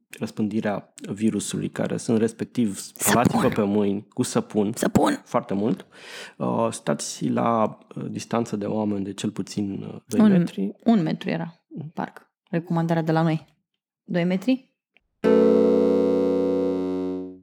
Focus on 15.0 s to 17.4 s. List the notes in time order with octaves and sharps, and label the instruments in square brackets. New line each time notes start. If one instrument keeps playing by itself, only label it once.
[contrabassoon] F#2 [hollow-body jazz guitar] A3 [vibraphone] B4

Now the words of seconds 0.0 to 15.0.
răspândirea virusului, care sunt respectiv spălați-vă pe mâini cu săpun, Să pun! foarte mult, uh, stați la uh, distanță de oameni de cel puțin uh, 2 Un, metri. un metru era, parc. Recomandarea de la noi. 2 metri?